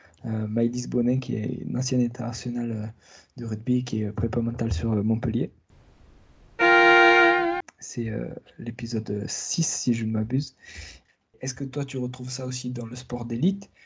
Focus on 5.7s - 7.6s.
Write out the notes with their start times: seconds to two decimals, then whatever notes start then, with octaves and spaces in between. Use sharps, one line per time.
6.60 F4 A#4 G5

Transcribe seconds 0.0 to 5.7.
euh, Bonin, qui est une ancienne internationale de rugby, qui est prépa mentale sur Montpellier.